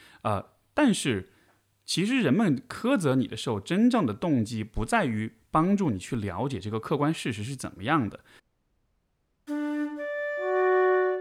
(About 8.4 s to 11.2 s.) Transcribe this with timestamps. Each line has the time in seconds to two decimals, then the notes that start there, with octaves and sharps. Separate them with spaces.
9.48 D4
9.97 D5
10.40 F#4